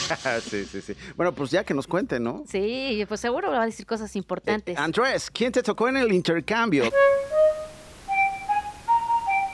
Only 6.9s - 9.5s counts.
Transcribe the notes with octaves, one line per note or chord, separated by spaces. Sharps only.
C#5
D#5
G5
G#5
A#5
A#5
G5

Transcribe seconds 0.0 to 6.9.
sí, sí, sí. Bueno, pues ya que nos cuente, ¿no? Sí, pues seguro va a decir cosas importantes. Eh, Andrés, ¿quién te tocó en el intercambio?